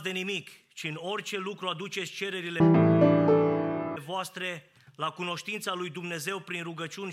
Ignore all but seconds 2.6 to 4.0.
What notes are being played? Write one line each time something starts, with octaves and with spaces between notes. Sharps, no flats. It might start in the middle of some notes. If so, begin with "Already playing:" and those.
Already playing: E3 G3
A2
D4
A4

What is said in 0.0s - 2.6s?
de nimic, ci în orice lucru aduceți cererile